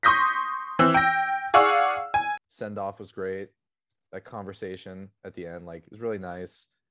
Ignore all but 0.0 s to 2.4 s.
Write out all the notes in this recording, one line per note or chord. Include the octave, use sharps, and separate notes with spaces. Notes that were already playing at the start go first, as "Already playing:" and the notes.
C6 C#6 D#6 G6 A#6 B6
E3 C4 E6
G5 A#6
G#4 D5 F5 F#5 C#6 E6
G#5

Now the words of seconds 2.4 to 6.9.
send off was great. That conversation at the end, like, it was really nice.